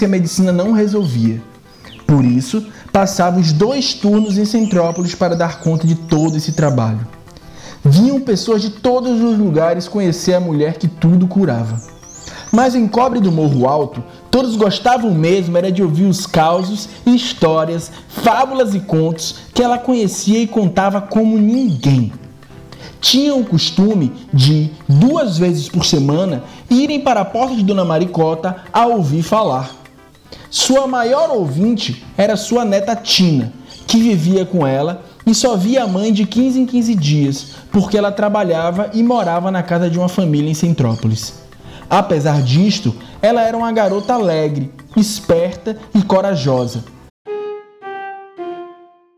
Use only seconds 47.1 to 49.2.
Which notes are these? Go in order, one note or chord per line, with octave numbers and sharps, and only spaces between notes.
G#4
G4
F4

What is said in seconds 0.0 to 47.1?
que a medicina não resolvia. Por isso, passava os dois turnos em Centrópolis para dar conta de todo esse trabalho. Vinham pessoas de todos os lugares conhecer a mulher que tudo curava. Mas em Cobre do Morro Alto, todos gostavam mesmo era de ouvir os causos, histórias, fábulas e contos que ela conhecia e contava como ninguém. Tinham o costume de, duas vezes por semana, irem para a porta de Dona Maricota a ouvir falar. Sua maior ouvinte era sua neta Tina, que vivia com ela e só via a mãe de 15 em 15 dias, porque ela trabalhava e morava na casa de uma família em Centrópolis. Apesar disto, ela era uma garota alegre, esperta e corajosa.